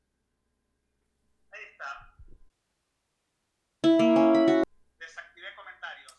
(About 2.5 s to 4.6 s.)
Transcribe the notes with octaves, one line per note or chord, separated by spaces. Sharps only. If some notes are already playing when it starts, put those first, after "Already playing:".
E4
A#3
C#4
B5
F#4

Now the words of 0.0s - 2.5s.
Ahí está.